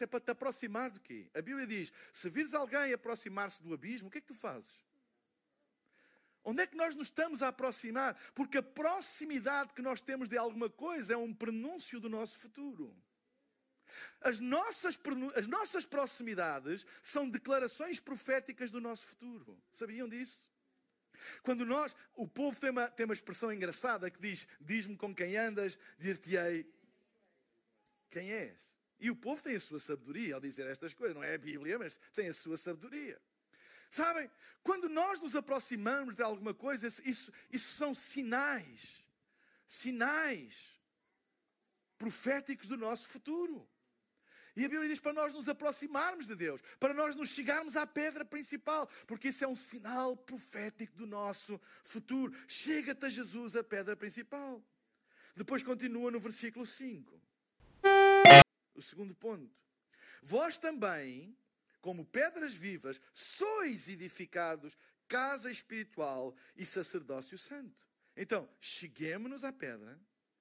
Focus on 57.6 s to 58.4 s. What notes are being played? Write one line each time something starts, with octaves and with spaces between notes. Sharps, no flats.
G4
F4 C#5 F5